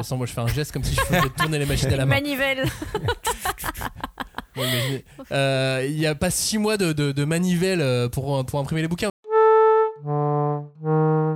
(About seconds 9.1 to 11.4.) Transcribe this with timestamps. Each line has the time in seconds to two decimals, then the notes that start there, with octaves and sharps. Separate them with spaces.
9.27 A4
9.98 D3
10.78 D#3